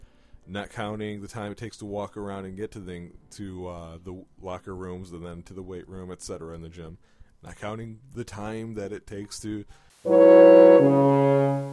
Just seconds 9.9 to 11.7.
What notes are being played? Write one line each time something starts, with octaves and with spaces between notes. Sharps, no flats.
G#2 F#3 E4 F#4 B4 C#5
C#3